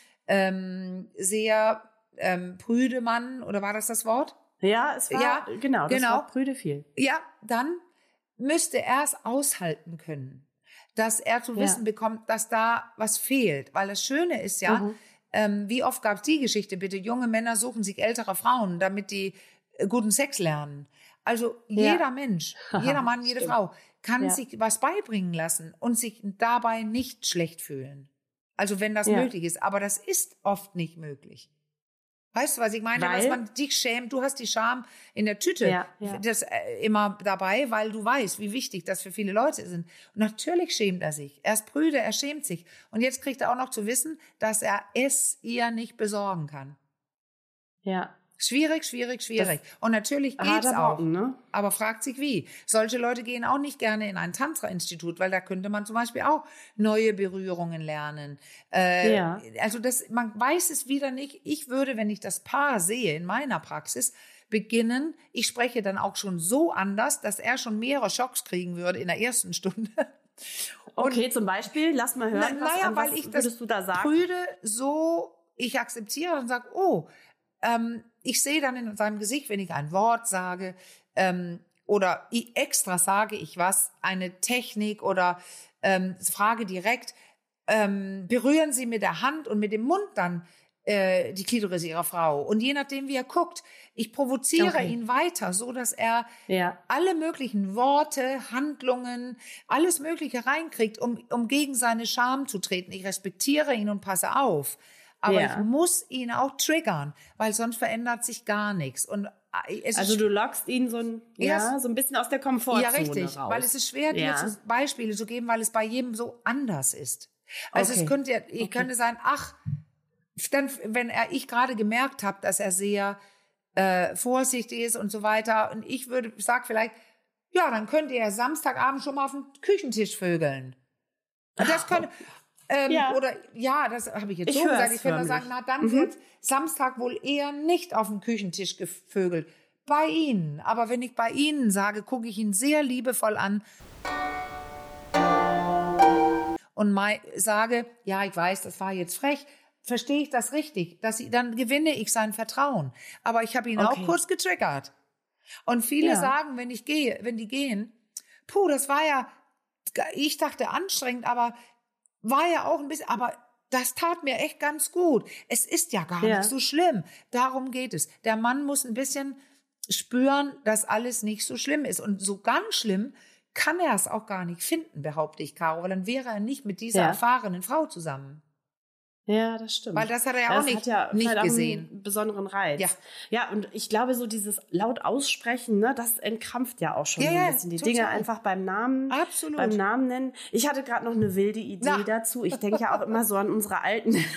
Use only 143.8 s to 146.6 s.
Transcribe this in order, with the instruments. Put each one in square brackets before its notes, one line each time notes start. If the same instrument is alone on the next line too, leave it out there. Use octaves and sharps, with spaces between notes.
[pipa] D3 F#4
[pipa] D3 D#3 D4 [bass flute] F3
[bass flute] E4 [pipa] A#4 G5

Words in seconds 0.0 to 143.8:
ähm, sehr ähm, prüde Mann, oder war das das Wort? Ja, es war, ja, genau, das genau. Wort prüde viel. Ja, dann müsste er es aushalten können, dass er zu wissen ja. bekommt, dass da was fehlt. Weil das Schöne ist ja, mhm. ähm, wie oft gab es die Geschichte, bitte, junge Männer suchen sich ältere Frauen, damit die äh, guten Sex lernen. Also jeder ja. Mensch, jeder Mann, jede Frau kann ja. sich was beibringen lassen und sich dabei nicht schlecht fühlen. Also wenn das möglich ist. Aber das ist oft nicht möglich. Weißt du, was ich meine? Weil, dass man dich schämt. Du hast die Scham in der Tüte ja, ja. das äh, immer dabei, weil du weißt, wie wichtig das für viele Leute sind. Und natürlich schämt er sich. Er ist prüde, er schämt sich. Und jetzt kriegt er auch noch zu wissen, dass er es ihr nicht besorgen kann. Ja. Schwierig, schwierig, schwierig. Das und natürlich geht's auch. Brocken, ne? Aber fragt sich wie. Solche Leute gehen auch nicht gerne in ein Tantra-Institut, weil da könnte man zum Beispiel auch neue Berührungen lernen. Äh, ja. Also das, man weiß es wieder nicht. Ich würde, wenn ich das Paar sehe in meiner Praxis, beginnen. Ich spreche dann auch schon so anders, dass er schon mehrere Schocks kriegen würde in der ersten Stunde. Und, okay, zum Beispiel, lass mal hören. Na, naja, was, weil ich das da? Prüde so, ich akzeptiere und sage, oh, ähm, ich sehe dann in seinem Gesicht, wenn ich ein Wort sage ähm, oder extra sage ich was, eine Technik oder ähm, frage direkt, ähm, berühren Sie mit der Hand und mit dem Mund dann äh, die Klitoris ihrer Frau. Und je nachdem, wie er guckt, ich provoziere okay. ihn weiter, so dass er ja. alle möglichen Worte, Handlungen, alles Mögliche reinkriegt, um, um gegen seine Scham zu treten. Ich respektiere ihn und passe auf. Aber ja. ich muss ihn auch triggern, weil sonst verändert sich gar nichts. Und äh, also du lockst ihn so ein, ja, so ein bisschen aus der Komfortzone Ja, richtig, raus. weil es ist schwer, dir ja. Beispiele zu geben, weil es bei jedem so anders ist. Also okay. es könnte, ich okay. könnte sein, ach, dann, wenn er, ich gerade gemerkt habe, dass er sehr äh, vorsichtig ist und so weiter, und ich würde, sag vielleicht, ja, dann könnte er Samstagabend schon mal auf dem Küchentisch vögeln. Das könnte, ähm, ja. Oder ja, das habe ich jetzt ich so gesagt. Ich könnte sagen, na dann mhm. wird Samstag wohl eher nicht auf dem Küchentisch gevögelt. Bei Ihnen. Aber wenn ich bei Ihnen sage, gucke ich ihn sehr liebevoll an